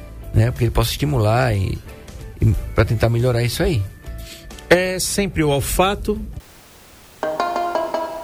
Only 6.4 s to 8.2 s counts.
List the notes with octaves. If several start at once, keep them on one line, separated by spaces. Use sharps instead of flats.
D#3
F4
F4
E4
E4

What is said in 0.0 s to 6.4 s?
né? Porque ele possa estimular e, e para tentar melhorar isso aí. É sempre o olfato